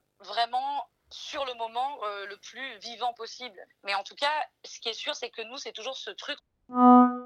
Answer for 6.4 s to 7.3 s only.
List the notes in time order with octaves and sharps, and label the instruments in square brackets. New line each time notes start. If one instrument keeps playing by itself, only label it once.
[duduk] B3